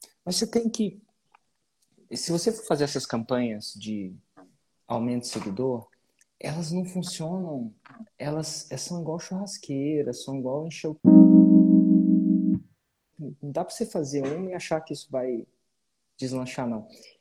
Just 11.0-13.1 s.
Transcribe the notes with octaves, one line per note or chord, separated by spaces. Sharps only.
F#3 G#3 C4 D#4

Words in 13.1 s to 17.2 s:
Não dá pra você fazer uma e achar que isso vai deslanchar, não.